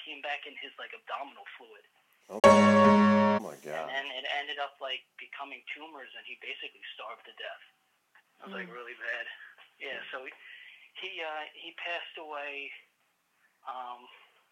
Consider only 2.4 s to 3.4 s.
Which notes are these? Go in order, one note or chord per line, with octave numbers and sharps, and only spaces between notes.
G#2 C#5
G#2